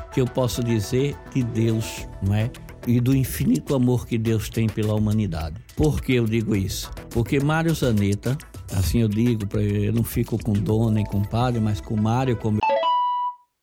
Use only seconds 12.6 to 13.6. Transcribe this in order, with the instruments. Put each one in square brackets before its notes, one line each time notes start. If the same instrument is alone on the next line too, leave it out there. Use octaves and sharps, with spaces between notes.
[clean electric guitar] A5
C#5
E5
B5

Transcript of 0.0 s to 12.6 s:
que eu posso dizer, de Deus, não é? E do infinito amor que Deus tem pela humanidade. Por que eu digo isso? Porque Mário Zaneta, assim eu digo, eu não fico com dono nem com padre, mas com Mário, como